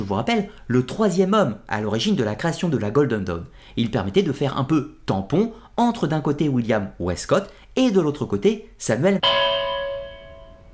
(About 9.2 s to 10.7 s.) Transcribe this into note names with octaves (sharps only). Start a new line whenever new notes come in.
C#5 E5 B5 C6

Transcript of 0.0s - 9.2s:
vous rappelle, le troisième homme à l'origine de la création de la Golden Dawn. Il permettait de faire un peu tampon entre d'un côté William Westcott et de l'autre côté Samuel